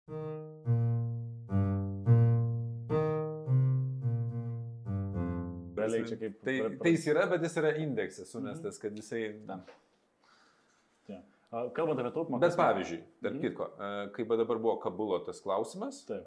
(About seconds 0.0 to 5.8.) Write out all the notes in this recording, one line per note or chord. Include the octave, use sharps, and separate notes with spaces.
D#3
A#2
G2
A#2
D#3
C3
A#2
A#2
G2
F2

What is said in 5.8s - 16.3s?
Realiai čia kaip... Tai, tai jis yra, bet jis yra indeksas sumestas, kad jisai... tam. Kalbant apie taupimą. Bet kas- pavyzdžiui, tarp Mhm. kitko, e, kai va dabar buvo Kabulo tas klausimas, Taip.